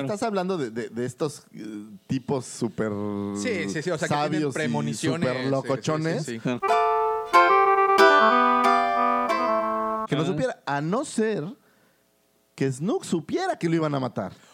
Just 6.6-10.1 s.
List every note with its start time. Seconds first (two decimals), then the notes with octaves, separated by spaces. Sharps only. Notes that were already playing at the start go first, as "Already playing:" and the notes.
6.63 G4
6.68 A4 B4 F5 A5 D6
7.33 F4 A4 C5 G5
7.50 G4
7.66 G4
7.77 G4
7.88 G4
7.98 E4 G4 B4 E5
8.10 D4
8.20 A3
8.31 B3
8.64 G4 D5 F5
8.96 B3
9.28 A3 E4 A4 C5 E5
9.38 B3
9.47 A3
9.62 A3